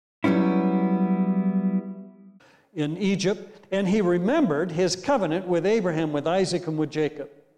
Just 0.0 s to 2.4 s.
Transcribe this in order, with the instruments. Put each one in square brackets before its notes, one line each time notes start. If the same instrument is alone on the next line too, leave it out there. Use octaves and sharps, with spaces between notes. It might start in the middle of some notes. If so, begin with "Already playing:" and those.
[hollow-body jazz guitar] F#3 G3 B3 C#4 E4